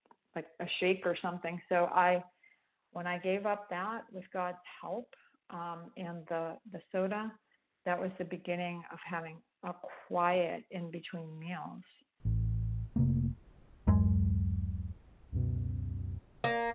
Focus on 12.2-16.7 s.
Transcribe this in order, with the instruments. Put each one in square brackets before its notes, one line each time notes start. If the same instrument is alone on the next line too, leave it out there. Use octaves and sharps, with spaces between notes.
[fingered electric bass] A1
F1 C3 A3 A#3
[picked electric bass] D1 F#2 G#3
[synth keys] C#2 F#2 B2
[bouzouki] A#3